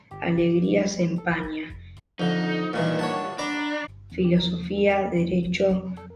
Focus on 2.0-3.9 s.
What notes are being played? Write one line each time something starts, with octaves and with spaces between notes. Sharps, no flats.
F2 D3 D#4
G2 A#2 D#3 E3
C#5 F#5 A5
D4 D5 A#5 B5